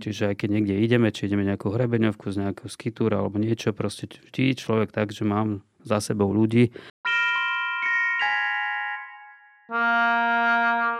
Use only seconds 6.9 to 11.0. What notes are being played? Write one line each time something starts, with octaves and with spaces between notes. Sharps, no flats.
B5 F6 A#6 D7 E7 G7
C6
A#6 C#7
G#5 G#6 B6 F7
A#3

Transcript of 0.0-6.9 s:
Čiže aj keď niekde ideme, či ideme nejakú hrebeňovku z nejakého skitúra alebo niečo, proste vždy človek tak, že mám za sebou ľudí